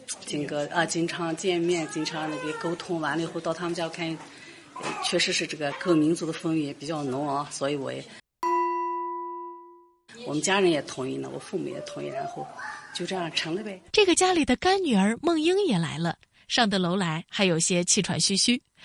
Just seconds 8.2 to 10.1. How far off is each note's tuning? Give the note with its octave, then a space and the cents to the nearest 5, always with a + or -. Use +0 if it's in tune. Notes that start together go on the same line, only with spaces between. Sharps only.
F4 +0 B5 +5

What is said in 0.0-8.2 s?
经过啊，经常见面，经常那个沟通完了以后，到他们家看，确实是这个各民族的风味比较浓啊，所以我也